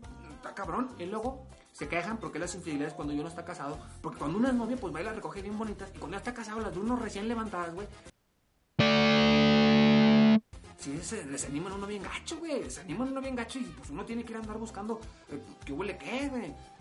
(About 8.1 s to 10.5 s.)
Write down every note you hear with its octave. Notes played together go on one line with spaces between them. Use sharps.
A3 D5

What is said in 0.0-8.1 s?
Está cabrón. Y luego se quejan porque las infidelidades cuando uno está casado. Porque cuando uno es novia, pues va y las recoge bien bonitas. Y cuando ya está casado, las de uno recién levantadas, güey.